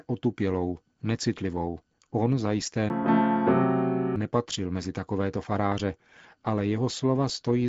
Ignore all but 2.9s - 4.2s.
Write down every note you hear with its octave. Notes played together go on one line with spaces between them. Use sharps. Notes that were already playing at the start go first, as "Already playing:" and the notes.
Already playing: C#3 F3 A3
C#3 F3 A3
C3 F#3